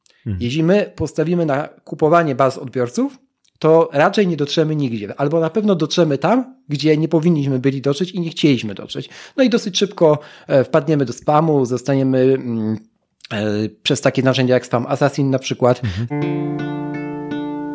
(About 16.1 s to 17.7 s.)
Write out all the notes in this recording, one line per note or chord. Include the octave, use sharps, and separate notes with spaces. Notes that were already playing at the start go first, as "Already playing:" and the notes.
Already playing: D3
F3
D4
A4
D4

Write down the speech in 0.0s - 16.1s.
Mhm. Jeśli my postawimy na kupowanie baz odbiorców, to raczej nie dotrzemy nigdzie. Albo na pewno dotrzemy tam, gdzie nie powinniśmy byli dotrzeć i nie chcieliśmy dotrzeć. No i dosyć szybko e, wpadniemy do spamu, zostaniemy mm, przez takie narzędzia jak Spam Assassin na przykład mhm.